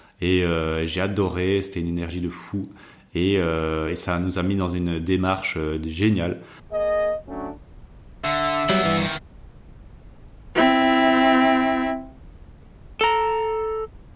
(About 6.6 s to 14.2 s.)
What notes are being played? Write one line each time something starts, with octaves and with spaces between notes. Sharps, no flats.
A#3 G#4 D#5
F#3 A3 C#4 D4
D3 E5
F#3 G3 B3 E4
G2 E3
D#3 E4
C4 E4
A4 A#5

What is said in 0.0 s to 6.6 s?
et j'ai adoré. C'était une énergie de fou, et, ça nous a mis dans une démarche géniale.